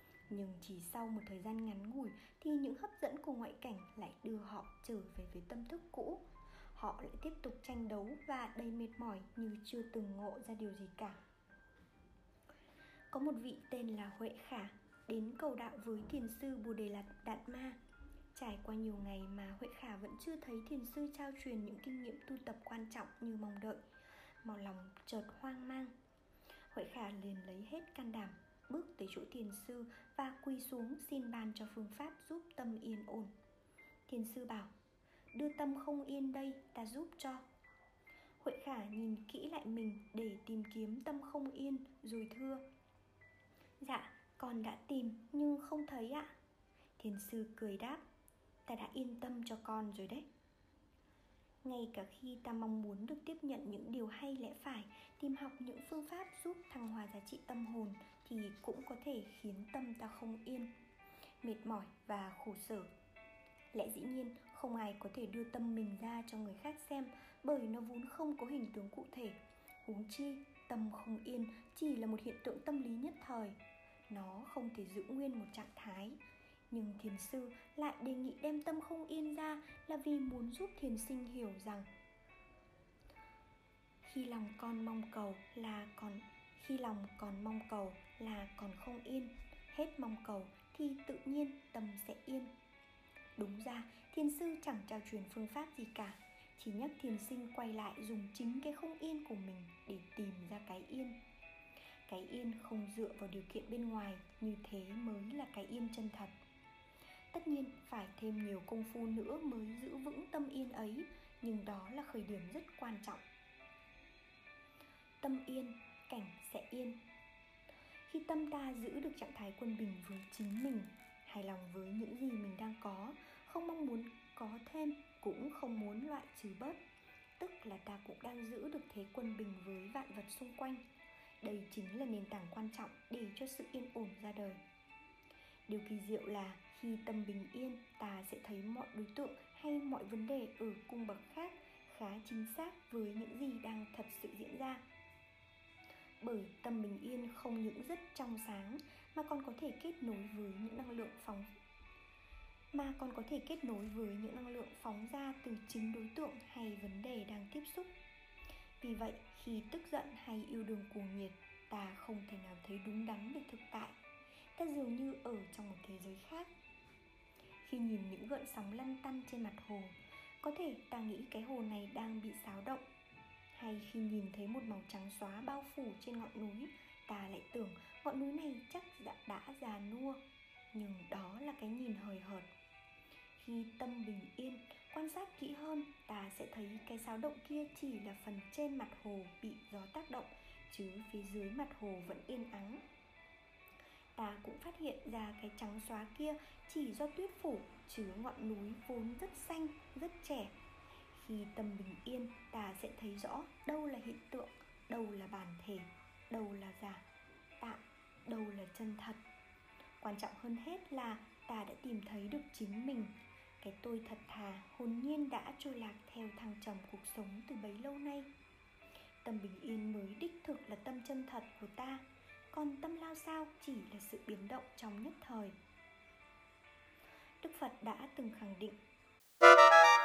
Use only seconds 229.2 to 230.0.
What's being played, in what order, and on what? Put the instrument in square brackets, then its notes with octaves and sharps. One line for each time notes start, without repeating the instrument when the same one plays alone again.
[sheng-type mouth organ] F4 B4 D5 E5 F5
D5 E5 A#5
E5 G#5
A#5 D6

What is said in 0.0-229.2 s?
Nhưng chỉ sau một thời gian ngắn ngủi thì những hấp dẫn của ngoại cảnh lại đưa họ trở về với tâm thức cũ. Họ lại tiếp tục tranh đấu và đầy mệt mỏi như chưa từng ngộ ra điều gì cả. Có một vị tên là huệ khả, đến cầu đạo với thiền sư bồ đề lạt đạt ma trải qua nhiều ngày mà huệ khả vẫn chưa thấy thiền sư trao truyền những kinh nghiệm tu tập quan trọng như mong đợi. Màu lòng chợt hoang mang, huệ khả liền lấy hết can đảm, bước tới chỗ thiền sư và quỳ xuống xin ban cho phương pháp giúp tâm yên ổn. Thiền sư bảo, đưa tâm không yên đây, ta giúp cho. Huệ khả nhìn kỹ lại mình để tìm kiếm tâm không yên, rồi thưa dạ con đã tìm nhưng không thấy ạ. Thiền sư cười đáp ta đã yên tâm cho con rồi đấy. Ngay cả khi ta mong muốn được tiếp nhận những điều hay lẽ phải, tìm học những phương pháp giúp thăng hoa giá trị tâm hồn thì cũng có thể khiến tâm ta không yên, mệt mỏi và khổ sở. Lẽ dĩ nhiên, không ai có thể đưa tâm mình ra cho người khác xem bởi nó vốn không có hình tướng cụ thể. Huống chi, tâm không yên chỉ là một hiện tượng tâm lý nhất thời. Nó không thể giữ nguyên một trạng thái nhưng thiền sư lại đề nghị đem tâm không yên ra là vì muốn giúp thiền sinh hiểu rằng khi lòng con mong cầu là còn, khi lòng còn mong cầu là còn không yên, hết mong cầu thì tự nhiên tâm sẽ yên. Đúng ra, thiền sư chẳng trao truyền phương pháp gì cả, chỉ nhắc thiền sinh quay lại dùng chính cái không yên của mình để tìm ra cái yên. Cái yên không dựa vào điều kiện bên ngoài, như thế mới là cái yên chân thật tất nhiên, phải thêm nhiều công phu nữa mới giữ vững tâm yên ấy, nhưng đó là khởi điểm rất quan trọng. Tâm yên, cảnh sẽ yên. Khi tâm ta giữ được trạng thái quân bình với chính mình, hài lòng với những gì mình đang có, không mong muốn có thêm, cũng không muốn loại trừ bớt. Tức là ta cũng đang giữ được thế quân bình với vạn vật xung quanh. Đây chính là nền tảng quan trọng để cho sự yên ổn ra đời điều kỳ diệu là khi tâm bình yên, ta sẽ thấy mọi đối tượng hay mọi vấn đề ở cung bậc khác khá chính xác với những gì đang thật sự diễn ra. Bởi tâm bình yên không những rất trong sáng mà còn có thể kết nối với những năng lượng phóng, mà còn có thể kết nối với những năng lượng phóng ra từ chính đối tượng hay vấn đề đang tiếp xúc. Vì vậy, khi tức giận hay yêu đương cuồng nhiệt, ta không thể nào thấy đúng đắn được thực tại ta dường như ở trong một thế giới khác. Khi nhìn những gợn sóng lăn tăn trên mặt hồ có thể ta nghĩ cái hồ này đang bị xáo động. Hay khi nhìn thấy một màu trắng xóa bao phủ trên ngọn núi ta lại tưởng ngọn núi này chắc đã, đã già nua. Nhưng đó là cái nhìn hời hợt. Khi tâm bình yên quan sát kỹ hơn ta sẽ thấy cái xáo động kia chỉ là phần trên mặt hồ bị gió tác động chứ phía dưới mặt hồ vẫn yên ắng ta cũng phát hiện ra cái trắng xóa kia chỉ do tuyết phủ, chứ ngọn núi vốn rất xanh, rất trẻ. Khi tâm bình yên, ta sẽ thấy rõ đâu là hiện tượng, đâu là bản thể, đâu là giả tạm, đâu là chân thật. Quan trọng hơn hết là ta đã tìm thấy được chính mình. Cái tôi thật thà, hồn nhiên đã trôi lạc theo thăng trầm cuộc sống từ bấy lâu nay. Tâm bình yên mới đích thực là tâm chân thật của ta còn tâm lao sao chỉ là sự biến động trong nhất thời. Đức phật đã từng khẳng định,